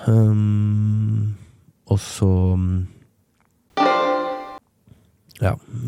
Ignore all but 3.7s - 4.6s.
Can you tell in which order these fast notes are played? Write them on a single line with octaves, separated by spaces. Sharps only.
G4 D4 F4 C5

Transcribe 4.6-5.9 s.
Ja,